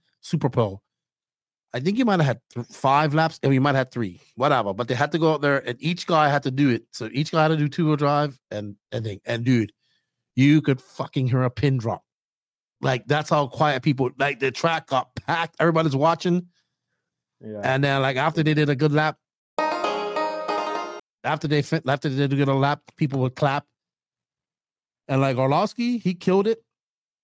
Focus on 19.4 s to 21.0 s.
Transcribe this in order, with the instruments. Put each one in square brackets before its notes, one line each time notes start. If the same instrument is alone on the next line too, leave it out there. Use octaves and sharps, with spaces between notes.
[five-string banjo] D#4
F4
F3 G#3 C#4 G#4
D#4
G#3 D#4 G#4
F4
D#4
F4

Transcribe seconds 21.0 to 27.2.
after they fin- after they did a good lap, people would clap. And like Orlowski, he killed it